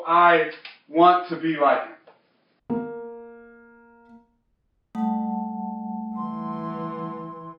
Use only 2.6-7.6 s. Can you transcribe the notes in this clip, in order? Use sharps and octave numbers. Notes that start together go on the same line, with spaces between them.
A#3
G3 A3 F#5 A5
E3 C6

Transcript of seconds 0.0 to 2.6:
I want to be like Him.